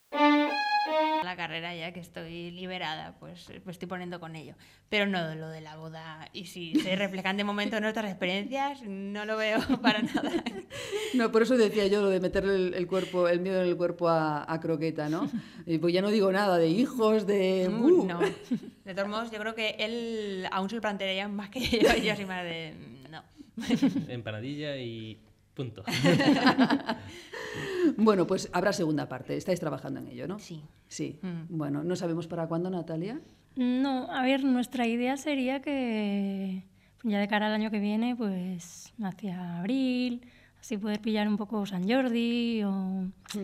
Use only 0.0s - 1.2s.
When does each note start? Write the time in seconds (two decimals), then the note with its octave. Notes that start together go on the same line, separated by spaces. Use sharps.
0.15 D4
0.50 G#5
0.89 D#4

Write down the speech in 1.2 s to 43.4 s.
la carrera, ya que estoy liberada, pues me estoy poniendo con ello. Pero no lo de la boda, y si se reflejan de momento nuestras experiencias, no lo veo para nada. No, por eso decía yo lo de meterle el, el cuerpo, el miedo en el cuerpo a, a Croqueta, ¿no? Y pues ya no digo nada de hijos, de... Mm, ¡Uh! No. De todos modos, yo creo que él aún se lo plantearía más que yo, yo soy más de... No. Empanadilla y punto. Bueno, pues habrá segunda parte. Estáis trabajando en ello, ¿no? Sí. Sí. Mm. Bueno, no sabemos para cuándo, Natalia. No, a ver, nuestra idea sería que ya de cara al año que viene, pues hacia abril, así poder pillar un poco San Jordi o